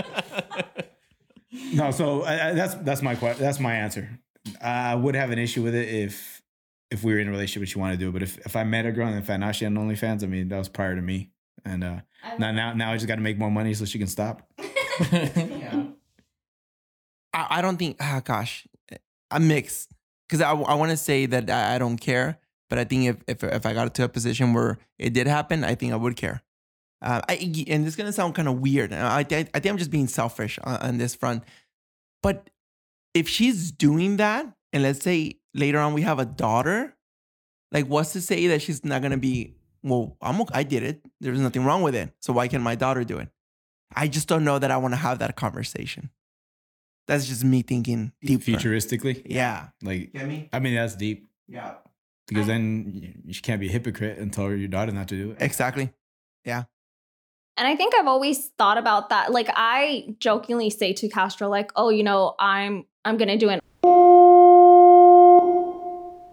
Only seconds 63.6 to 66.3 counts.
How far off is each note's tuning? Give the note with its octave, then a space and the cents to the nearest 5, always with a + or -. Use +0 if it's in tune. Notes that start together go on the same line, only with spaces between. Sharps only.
F4 +25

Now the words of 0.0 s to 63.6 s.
No, so I, I, that's that's my que- that's my answer. I would have an issue with it if if we were in a relationship and she wanted to do it. But if, if I met a girl and found out she had an OnlyFans, I mean that was prior to me. And uh, now now now I just got to make more money so she can stop. I, I don't think. Ah, gosh, I'm mixed because I, I want to say that I, I don't care, but I think if, if if I got to a position where it did happen, I think I would care. Uh, I, and this is gonna sound kind of weird. I, I, I think I'm just being selfish on, on this front. But if she's doing that, and let's say later on we have a daughter, like what's to say that she's not gonna be? Well, I'm I did it. There's nothing wrong with it. So why can't my daughter do it? I just don't know that I want to have that conversation. That's just me thinking deeper. Futuristically, Yeah. like Get me? I mean that's deep Yeah. because then you, you can't be a hypocrite and tell your daughter not to do it. Exactly. Yeah. And I think I've always thought about that. Like I jokingly say to Castro, like, oh, you know, I'm I'm gonna do an